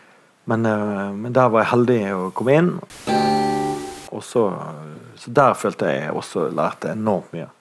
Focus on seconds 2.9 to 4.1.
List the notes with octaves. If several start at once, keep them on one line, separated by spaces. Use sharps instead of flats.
D2 G4